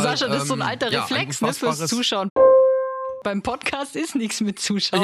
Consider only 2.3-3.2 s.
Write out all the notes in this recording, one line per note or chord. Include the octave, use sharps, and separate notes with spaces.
C5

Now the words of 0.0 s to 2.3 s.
Sascha, das ist so ein ähm, alter ähm, Reflex ja, ein ne, fürs Zuschauen.